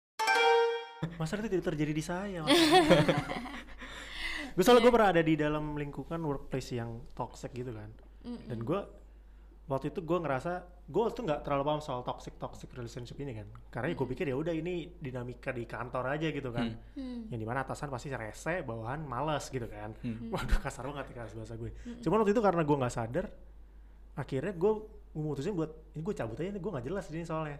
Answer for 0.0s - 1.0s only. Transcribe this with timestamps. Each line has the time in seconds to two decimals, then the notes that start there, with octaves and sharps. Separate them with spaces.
0.19 A4
0.27 G5
0.35 A#4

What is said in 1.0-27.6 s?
Masa itu tidak terjadi di saya? gue soalnya gue pernah ada di dalam lingkungan workplace yang toxic gitu kan. Dan gue waktu itu gue ngerasa gue tuh nggak terlalu paham soal toxic toxic relationship ini kan. Karena gue pikir ya udah ini dinamika di kantor aja gitu kan. Yang di mana atasan pasti rese, bawahan males gitu kan. Waduh kasar banget ya kasar bahasa gue. Cuman waktu itu karena gue nggak sadar, akhirnya gue memutusin buat ini gue cabut aja nih gue nggak jelas ini soalnya.